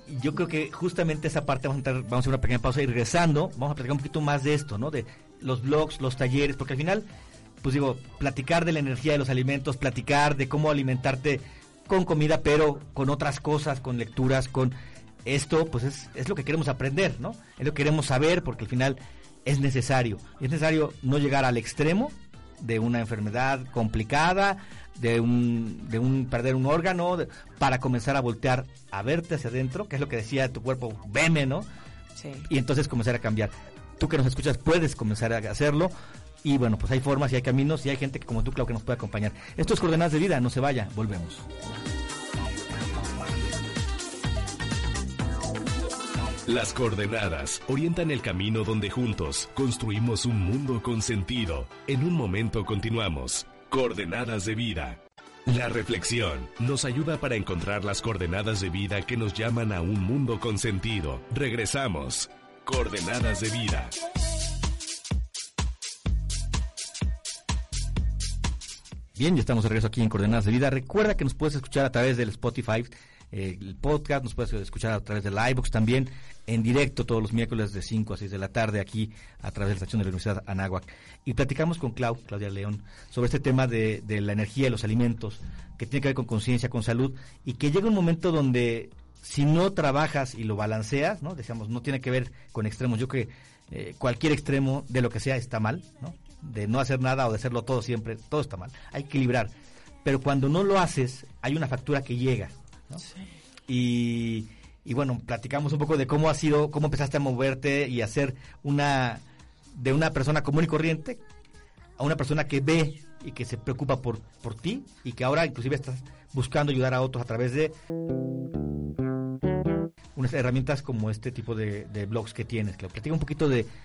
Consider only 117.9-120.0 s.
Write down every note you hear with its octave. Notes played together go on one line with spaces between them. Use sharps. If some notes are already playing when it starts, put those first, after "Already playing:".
Already playing: E3
C3
D2
C3
D2 D3 F#3
E3 G3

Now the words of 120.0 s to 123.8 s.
unas herramientas como este tipo de, blogs que tienes. Que platica un poquito de,